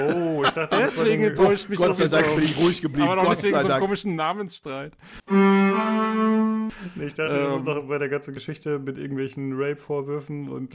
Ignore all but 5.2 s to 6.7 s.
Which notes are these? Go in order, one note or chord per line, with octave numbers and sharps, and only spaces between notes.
G3
A3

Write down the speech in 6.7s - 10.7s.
Nee, ich dachte, ähm, wir sind noch bei der ganzen Geschichte mit irgendwelchen Rape-Vorwürfen und